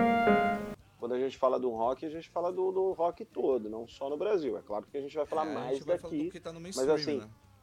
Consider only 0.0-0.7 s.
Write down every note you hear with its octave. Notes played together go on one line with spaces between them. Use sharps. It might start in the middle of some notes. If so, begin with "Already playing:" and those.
Already playing: A#3 F5
G#3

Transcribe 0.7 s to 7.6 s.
Quando a gente fala do rock, a gente fala do, do rock todo, não só no Brasil. É claro que a gente vai falar É, a mais gente vai falar daqui. do que tá no mas mainstream, assim, né?